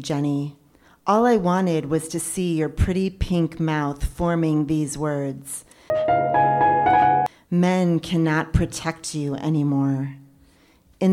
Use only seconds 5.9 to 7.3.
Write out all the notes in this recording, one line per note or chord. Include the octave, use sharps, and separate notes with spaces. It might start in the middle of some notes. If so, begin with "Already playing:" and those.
Already playing: D#5
F5
G#5
G#5
F#5
G#5
F#5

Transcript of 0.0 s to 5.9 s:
Jenny. All I wanted was to see your pretty pink mouth forming these words.